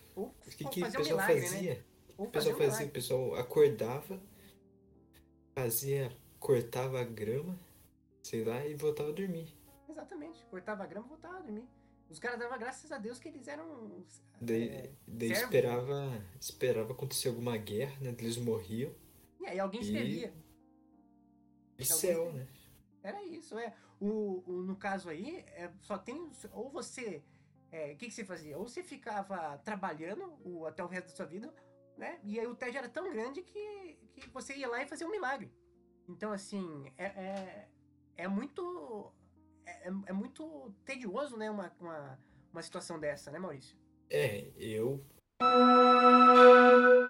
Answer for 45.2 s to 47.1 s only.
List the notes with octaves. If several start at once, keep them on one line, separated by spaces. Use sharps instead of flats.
B3 E6
B4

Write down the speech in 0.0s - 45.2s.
Ou O que, que o fazer um pessoal milagre, fazia? né? O pessoal um fazia, o pessoal acordava, fazia, cortava a grama, sei lá, e voltava a dormir. Exatamente. Cortava a grama e voltava a dormir. Os caras davam graças a Deus que eles eram. Daí, é, daí esperava, esperava acontecer alguma guerra, né? Eles morriam. E aí alguém escrevia. E céu, né? Era isso, é. O, o- no caso aí, é, só tem. Ou você. é, O que, que você fazia? Ou você ficava trabalhando o, até o resto da sua vida, né? E aí o tédio era tão grande que, que você ia lá e fazia um milagre. Então, assim, é, é, é muito. É, é muito tedioso, né? Uma, uma, uma situação dessa, né, Maurício? É, eu